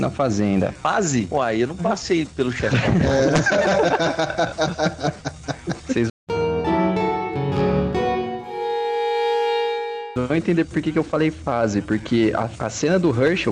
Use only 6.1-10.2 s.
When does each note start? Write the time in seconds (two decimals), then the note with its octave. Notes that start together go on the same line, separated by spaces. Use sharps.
6.29 E2 G#2 A#4
6.65 F#3 E4 G4 A5
6.96 F#4 A4
7.33 F#2 C#3
7.52 D2 G#2 B2 F#3 G#4
7.93 A#3 F#4 B4
8.45 G#4 A#4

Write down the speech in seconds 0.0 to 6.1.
na fazenda. Fase? Uai, eu não passei pelo chefão. Vocês